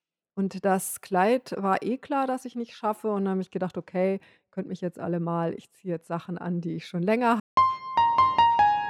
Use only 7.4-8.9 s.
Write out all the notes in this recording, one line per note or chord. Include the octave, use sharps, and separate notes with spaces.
C6
A#5
C6
A#5
G#5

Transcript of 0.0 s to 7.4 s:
Und das Kleid war eh klar, dass ich nicht schaffe und dann habe ich gedacht: „Okay, könnt mich jetzt alle mal ich ziehe jetzt Sachen an, die ich schon länger